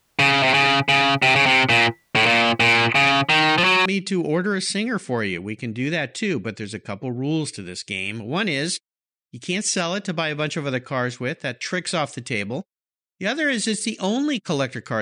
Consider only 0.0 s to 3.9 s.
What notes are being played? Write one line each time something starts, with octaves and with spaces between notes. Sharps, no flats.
C#3
C3
C#3
C#3
C3
C#3
C3
A#2
A2
A#2
A#2
C#3
D#3
F3
F#3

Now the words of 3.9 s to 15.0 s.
me to order a Singer for you, we can do that too. But there's a couple rules to this game. One is you can't sell it to buy a bunch of other cars with. That trick's off the table. The other is it's the only collector car